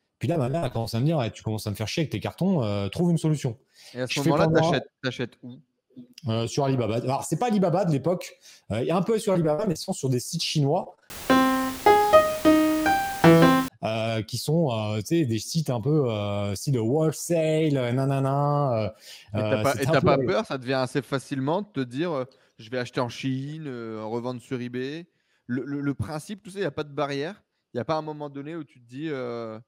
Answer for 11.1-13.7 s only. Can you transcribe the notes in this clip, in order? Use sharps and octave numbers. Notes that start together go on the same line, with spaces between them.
C4
G#4
D#5
D#4
G5
E3
C4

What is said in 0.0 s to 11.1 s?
Puis là, ma mère a commencé à me dire Tu commences à me faire chier avec tes cartons, euh, trouve une solution. Et à ce moment-là, t'achètes où? Euh, Sur Alibaba. Alors, c'est pas Alibaba de l'époque. Euh, il y a un peu sur Alibaba, mais sinon sur des sites chinois.